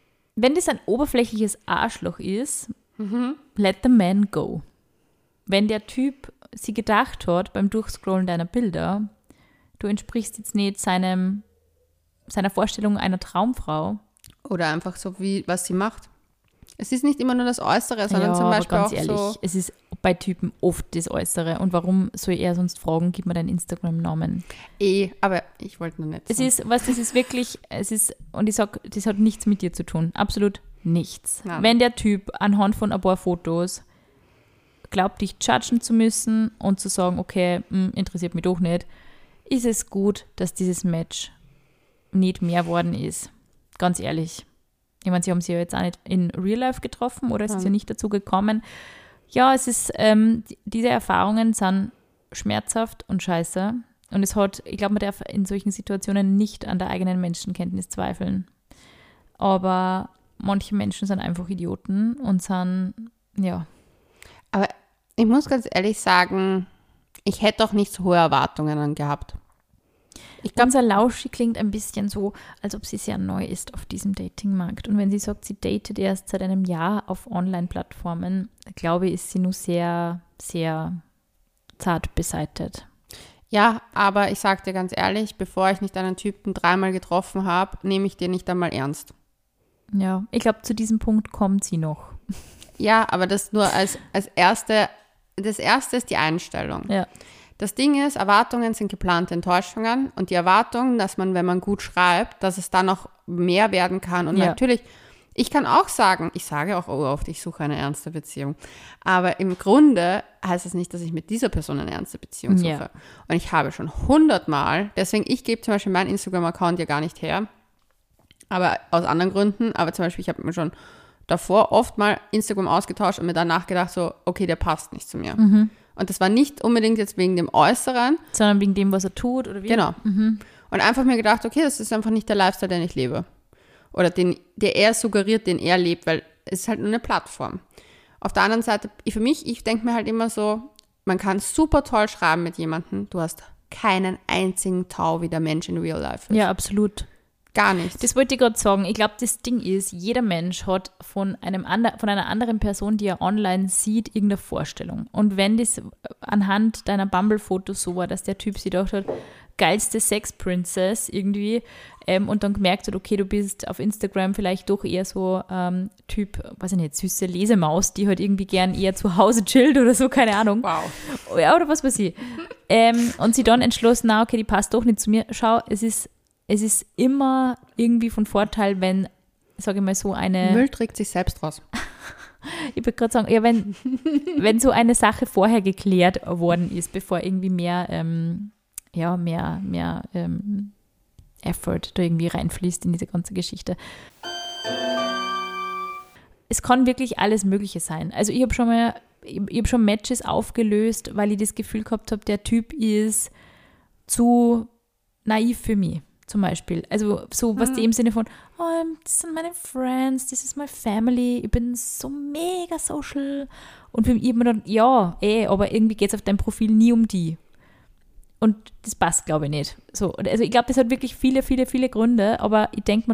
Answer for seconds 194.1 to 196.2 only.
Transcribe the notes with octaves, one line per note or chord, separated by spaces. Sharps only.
F4 G6
B2 F3 A3 A5
F#3 D6